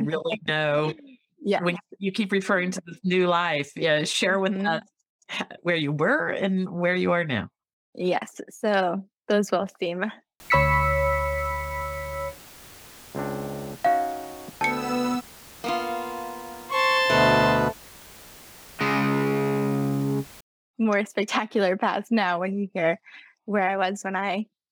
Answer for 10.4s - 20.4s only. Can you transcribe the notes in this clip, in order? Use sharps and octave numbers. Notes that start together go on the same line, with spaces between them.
D2 C#5 B5 E6 B6 C#7
C#2 C4 D4
C#4 D#4 F#4 F5
D2 B3 A4 G5 A5 E6 C#7
A#3 B3 F4
C5 A5 C#6
D2 B2 A3 B4
C#3 G#3